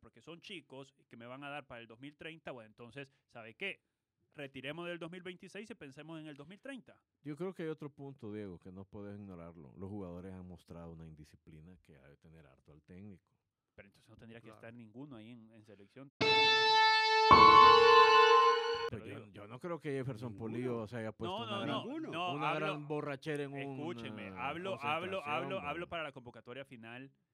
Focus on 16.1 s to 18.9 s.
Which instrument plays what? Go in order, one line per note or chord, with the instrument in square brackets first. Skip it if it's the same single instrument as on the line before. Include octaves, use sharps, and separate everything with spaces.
[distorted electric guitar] A4
[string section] A#4 G#5 F#6 [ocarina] C6 [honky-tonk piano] C#6